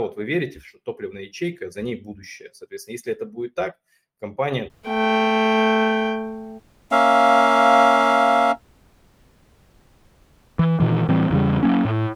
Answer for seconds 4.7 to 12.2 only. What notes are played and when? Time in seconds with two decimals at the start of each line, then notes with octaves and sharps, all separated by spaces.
4.87 A3 G5
6.91 A#3 C#4 E5 F5
10.59 E3
10.80 A#2 D#3 E3
11.08 A2 E3 G3 C4
11.30 E2 C#3 G3
11.63 F#3 A#3 C#4
11.85 A2